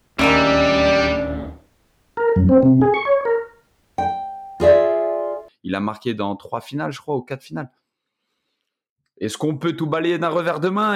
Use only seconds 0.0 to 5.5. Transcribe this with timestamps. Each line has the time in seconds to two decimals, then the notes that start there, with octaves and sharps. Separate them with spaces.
0.19 D1 D#2 G3 G#3 A#3 C#4 D4 E4
2.17 A#4
2.36 F#2
2.49 C4
2.63 C3
2.81 G#4
2.94 C#6
3.05 C#5
3.25 A#4
3.98 G5
4.60 F4 G#4 D5 E5